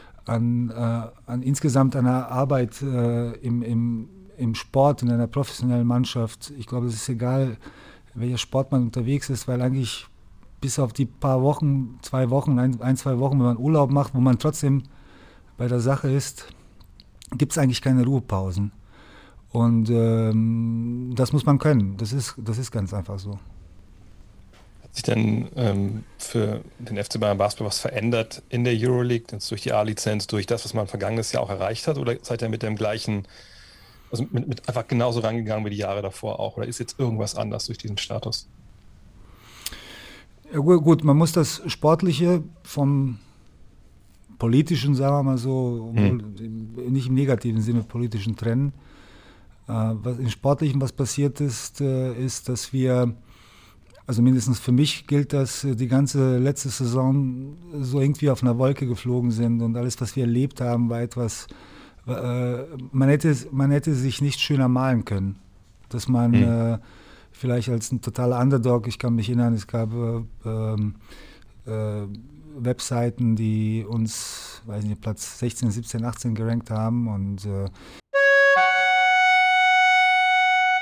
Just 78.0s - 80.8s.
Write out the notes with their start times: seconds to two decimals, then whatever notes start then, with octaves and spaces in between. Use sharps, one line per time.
78.14 C#5
78.56 F#5